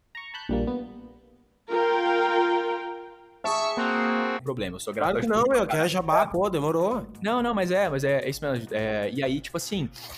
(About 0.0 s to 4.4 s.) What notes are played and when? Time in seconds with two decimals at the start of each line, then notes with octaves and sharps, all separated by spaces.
0.15 A#5 C#6
0.34 A5 B5 F#6 G6
0.49 A#1 G3 A#3
0.67 B3
1.69 F4 A#4 F5 G5
3.44 G#4 E5 A5 C#6
3.77 A#3 C4 F#4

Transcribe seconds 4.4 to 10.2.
problema, eu sou grato Claro que não, meu, que é jabá, pô, demorou. Não, não, mas é, mas é, é isso mesmo. É, e aí, tipo assim,